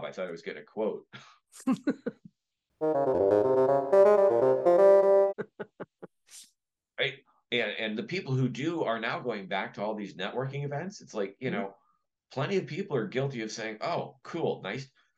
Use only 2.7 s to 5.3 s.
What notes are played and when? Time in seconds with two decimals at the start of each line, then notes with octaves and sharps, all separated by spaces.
2.81 D#3
2.94 C#3
3.06 C3
3.14 F2
3.19 G2
3.31 G#2
3.44 C3
3.56 C3
3.68 C#3
3.93 G3
4.05 G#3
4.17 G3
4.30 A#2
4.41 C3
4.66 F3
4.78 G3
5.03 G3